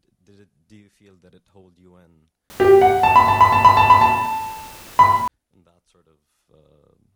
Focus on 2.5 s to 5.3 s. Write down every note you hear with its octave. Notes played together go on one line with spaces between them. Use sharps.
G4
F#5
A5
B5
A5
B5
A5
B5
A5
B5
A5
B5